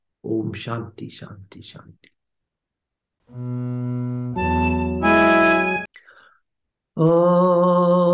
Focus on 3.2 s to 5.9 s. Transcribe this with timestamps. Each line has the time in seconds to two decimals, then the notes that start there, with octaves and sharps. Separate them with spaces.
3.31 B2
4.36 E2 F#3 A5
5.02 G#3 E4 G#5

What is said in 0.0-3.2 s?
Om Shanti Shanti Shanti.